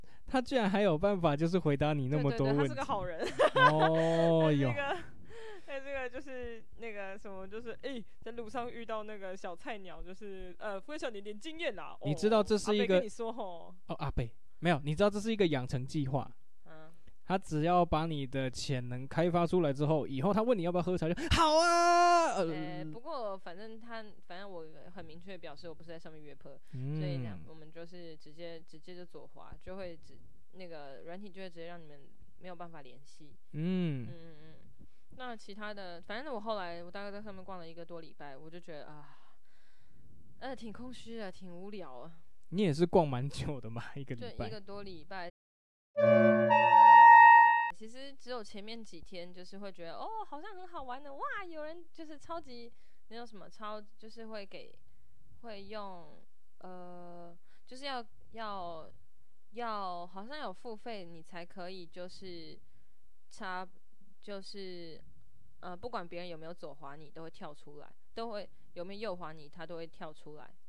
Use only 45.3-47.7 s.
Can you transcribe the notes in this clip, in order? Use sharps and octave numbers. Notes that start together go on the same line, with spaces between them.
A#2 A3 C#5 D5
A5 A#5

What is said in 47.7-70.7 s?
其实只有前面几天，就是会觉得哦，好像很好玩的哇，有人就是超级那种什么超，就是会给会用呃，就是要要要，好像有付费你才可以，就是插就是。呃，不管别人有没有左滑你，都会跳出来，都会有没有右滑你，它都会跳出来。